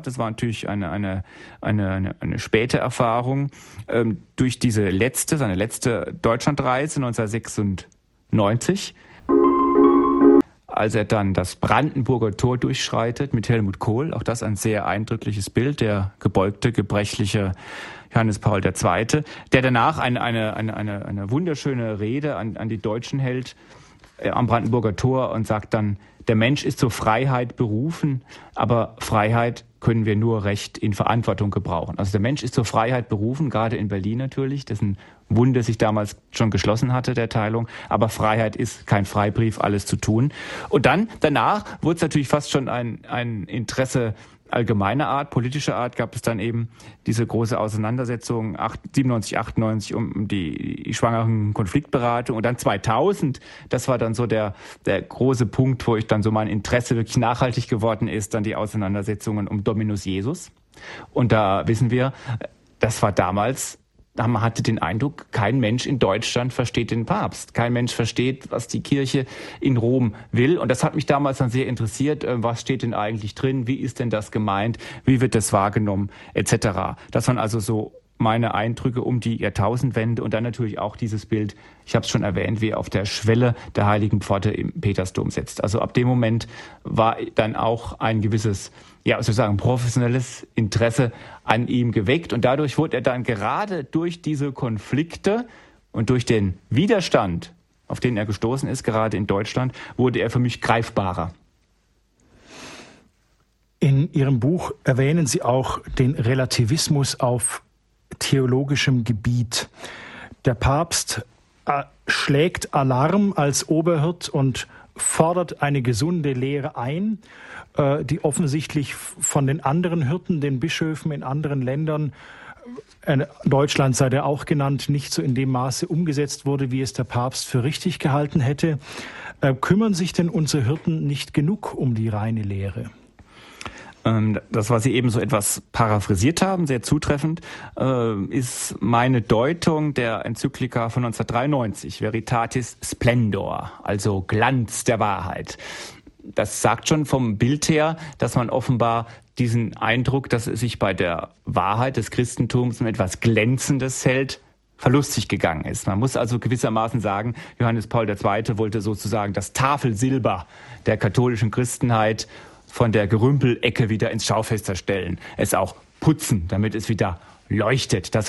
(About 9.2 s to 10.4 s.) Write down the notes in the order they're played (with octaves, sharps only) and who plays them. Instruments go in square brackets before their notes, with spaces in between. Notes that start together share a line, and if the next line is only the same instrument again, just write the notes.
[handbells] C#4 F4 G#4 C6
C6
C6
C#4 F4 G#4
C#6
C6
C#6
C#4 F4 G#4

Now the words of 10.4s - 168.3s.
als er dann das Brandenburger Tor durchschreitet mit Helmut Kohl. Auch das ein sehr eindrückliches Bild, der gebeugte, gebrechliche Johannes Paul II., der danach eine, eine, eine, eine, eine wunderschöne Rede an, an die Deutschen hält am Brandenburger Tor und sagt dann, der Mensch ist zur Freiheit berufen, aber Freiheit können wir nur recht in Verantwortung gebrauchen. Also der Mensch ist zur Freiheit berufen, gerade in Berlin natürlich, dessen Wunde sich damals schon geschlossen hatte, der Teilung. Aber Freiheit ist kein Freibrief, alles zu tun. Und dann, danach, wurde es natürlich fast schon ein, ein Interesse allgemeiner Art, politischer Art gab es dann eben diese große Auseinandersetzung 97, 98 um die, die schwangeren Konfliktberatung und dann 2000, das war dann so der, der große Punkt, wo ich dann so mein Interesse wirklich nachhaltig geworden ist, dann die Auseinandersetzungen um Dominus Jesus. Und da wissen wir, das war damals man hatte den Eindruck, kein Mensch in Deutschland versteht den Papst. Kein Mensch versteht, was die Kirche in Rom will. Und das hat mich damals dann sehr interessiert. Äh, was steht denn eigentlich drin? Wie ist denn das gemeint? Wie wird das wahrgenommen? Etc. Das waren also so meine Eindrücke um die Jahrtausendwende und dann natürlich auch dieses Bild, ich habe es schon erwähnt, wie er auf der Schwelle der Heiligen Pforte im Petersdom sitzt. Also ab dem Moment war dann auch ein gewisses, ja, sozusagen professionelles Interesse an ihm geweckt und dadurch wurde er dann gerade durch diese Konflikte und durch den Widerstand, auf den er gestoßen ist, gerade in Deutschland, wurde er für mich greifbarer. In Ihrem Buch erwähnen Sie auch den Relativismus auf theologischem Gebiet. Der Papst äh, schlägt Alarm als Oberhirt und fordert eine gesunde Lehre ein, äh, die offensichtlich von den anderen Hirten, den Bischöfen in anderen Ländern, äh, Deutschland sei der auch genannt, nicht so in dem Maße umgesetzt wurde, wie es der Papst für richtig gehalten hätte. Kümmern sich denn unsere Hirten nicht genug um die reine Lehre? Ähm, das, was Sie eben so etwas paraphrasiert haben, sehr zutreffend, äh, ist meine Deutung der Enzyklika von 1993, Veritatis Splendor, also Glanz der Wahrheit. Das sagt schon vom Bild her, dass man offenbar diesen Eindruck, dass es sich bei der Wahrheit des Christentums um etwas Glänzendes hält, verlustig gegangen ist. Man muss also gewissermaßen sagen, Johannes Paul II. wollte sozusagen das Tafelsilber der katholischen Christenheit von der Gerümpelecke wieder ins Schaufenster stellen, es auch putzen, damit es wieder leuchtet, das,